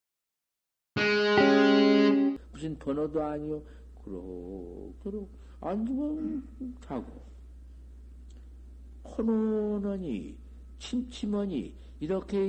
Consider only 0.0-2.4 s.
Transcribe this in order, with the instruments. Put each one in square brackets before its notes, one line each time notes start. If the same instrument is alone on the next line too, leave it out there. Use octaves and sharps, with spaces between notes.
[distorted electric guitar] G#3
[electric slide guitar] C#4 G4